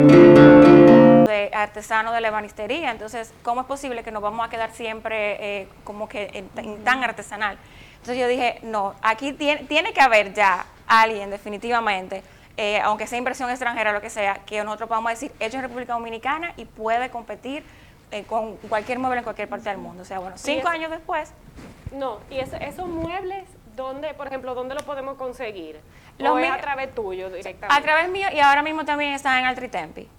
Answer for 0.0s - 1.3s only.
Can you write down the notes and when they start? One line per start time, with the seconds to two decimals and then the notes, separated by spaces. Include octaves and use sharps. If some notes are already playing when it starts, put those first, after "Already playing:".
Already playing: D3 C4
0.09 F3 A3
0.36 D3
0.62 F3 A3
0.87 A#3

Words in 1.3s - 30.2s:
de artesanos de la ebanistería, entonces ¿cómo es posible que nos vamos a quedar siempre eh, como que tan artesanal? Entonces yo dije, no, aquí tiene, tiene que haber ya alguien definitivamente, eh, aunque sea inversión extranjera o lo que sea, que nosotros podamos decir, hecho en República Dominicana y puede competir eh, con cualquier mueble en cualquier parte del mundo. O sea, bueno, cinco años después no, y esos muebles, ¿dónde, por ejemplo, dónde lo podemos conseguir? Lo es a través tuyo directamente? A través mío y ahora mismo también está en Altritempi.